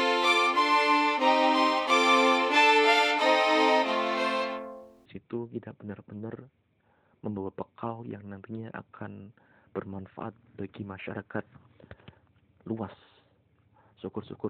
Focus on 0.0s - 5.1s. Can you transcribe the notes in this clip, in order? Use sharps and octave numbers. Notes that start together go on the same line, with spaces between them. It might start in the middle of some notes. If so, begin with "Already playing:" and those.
Already playing: C4 F4 A4
D6
D4 A4 C6
C4 D#4 G4 A#5
C6
C4 F4 A4 D6
D4 A4 A5
F5
C4 D#4 A4 D#5
A3 C4 F4
C5